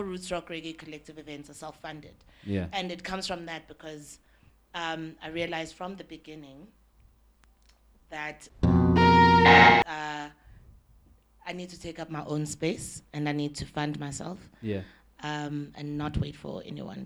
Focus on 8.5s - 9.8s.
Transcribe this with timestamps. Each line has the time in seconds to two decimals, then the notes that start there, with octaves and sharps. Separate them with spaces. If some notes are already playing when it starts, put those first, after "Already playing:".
8.63 F2 B2
8.96 A#4
9.46 F#2 A#2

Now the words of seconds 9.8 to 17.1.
uh, I need to take up my own space and I need to fund myself Yeah. um, and not wait for anyone